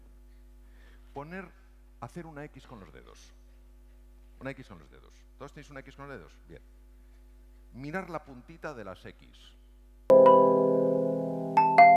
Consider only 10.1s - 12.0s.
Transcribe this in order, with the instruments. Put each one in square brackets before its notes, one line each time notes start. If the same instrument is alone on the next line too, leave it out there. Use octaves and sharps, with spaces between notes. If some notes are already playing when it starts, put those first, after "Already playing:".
Already playing: [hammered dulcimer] C3 E3 G#3
[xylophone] B5
A5
F5